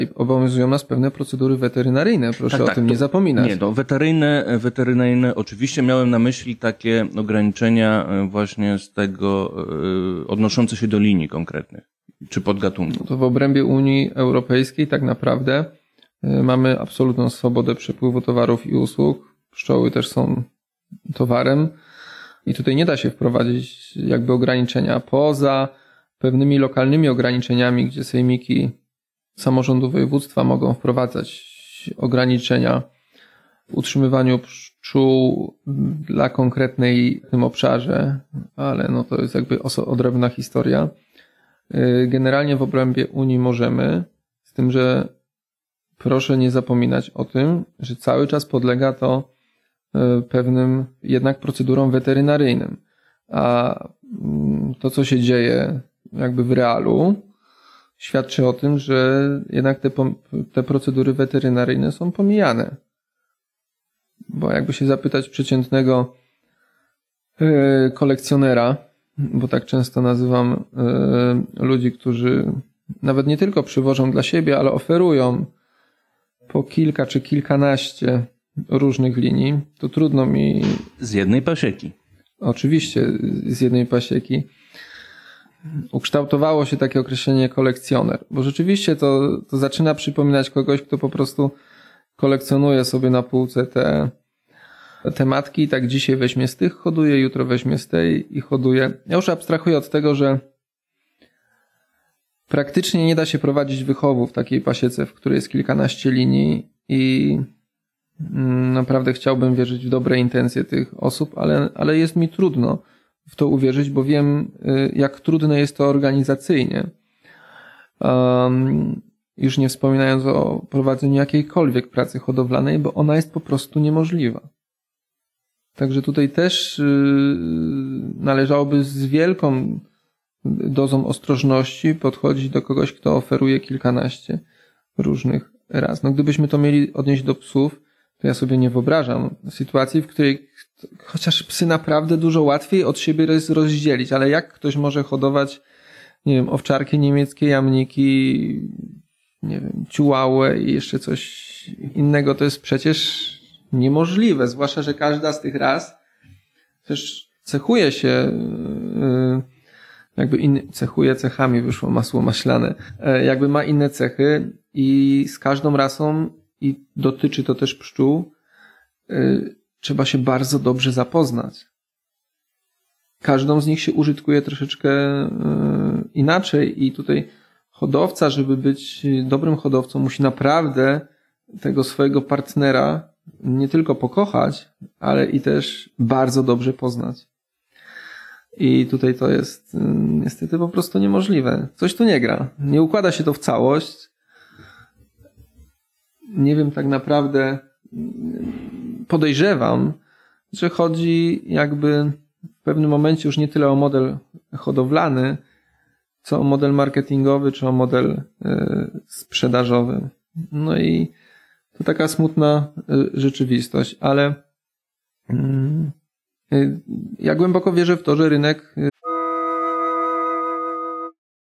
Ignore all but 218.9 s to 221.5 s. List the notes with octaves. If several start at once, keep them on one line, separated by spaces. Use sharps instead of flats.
E4 B4 F5 D#6